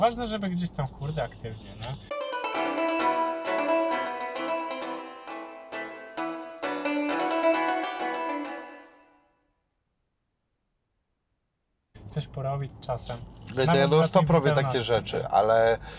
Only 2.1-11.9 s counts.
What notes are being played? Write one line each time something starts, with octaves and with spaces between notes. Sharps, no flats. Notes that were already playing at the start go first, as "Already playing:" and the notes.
D5
C5
B4
A4
C3 E3 G3 B3 G4
D4
E4
E4
B2 G3 B3
C3 F#3 A3 E4
D4
E4
B2 G3 B3 C4
B3
B3
E3 A3 C4
E4
C4
E3 G3 B3 C4
E3 A3
C3 E3 A3
E3 B3
B2 F#3 B3 D4
D4
E3 G3 B3
F#4
E4
E4
E3 B3 F#4
F#4
G4
E3 G3 B3 F#4
E4
D4
E3 B3 C4